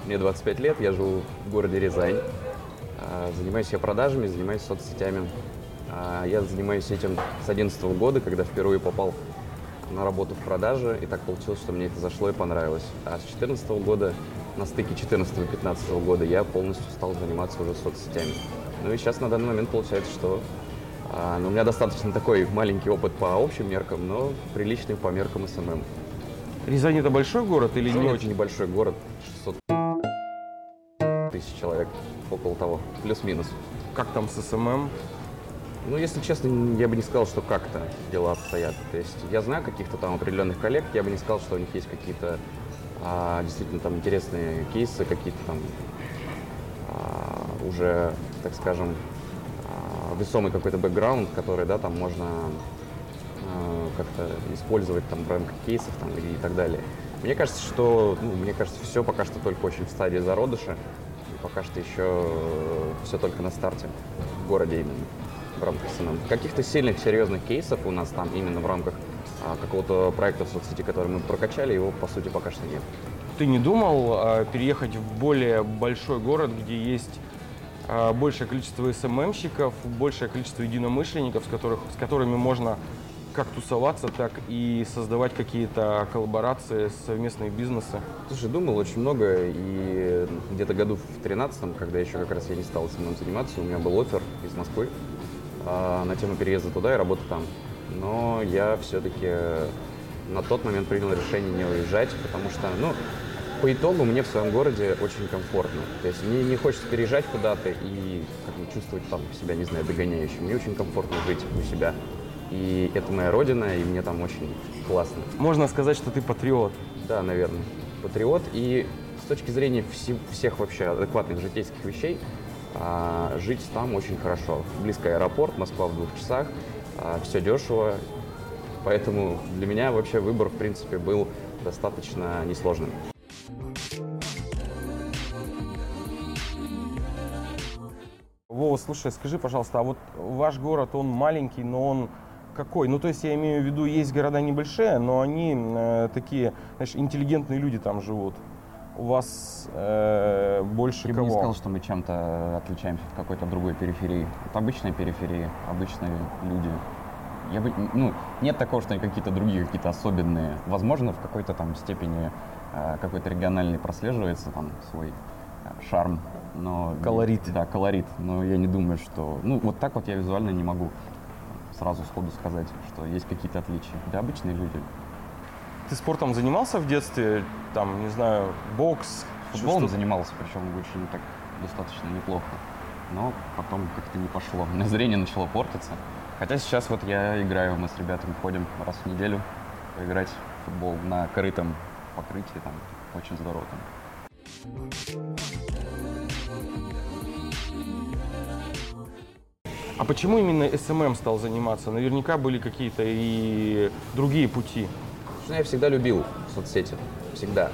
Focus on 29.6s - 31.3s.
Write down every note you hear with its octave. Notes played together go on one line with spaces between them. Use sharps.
E3
F5
D#3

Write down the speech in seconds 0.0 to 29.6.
мне 25 лет, я живу в городе Рязань. А, Занимаюсь я продажами, занимаюсь соцсетями. А, Я занимаюсь этим с 2011 года, когда впервые попал на работу в продаже, и так получилось, что мне это зашло и понравилось. А с 2014 года, на стыке 2014-2015 года, я полностью стал заниматься уже соцсетями. Ну и сейчас на данный момент получается, что а, ну, у меня достаточно такой маленький опыт по общим меркам, но приличный по меркам SMM. Рязань это большой город или не Рязань очень? небольшой город, 600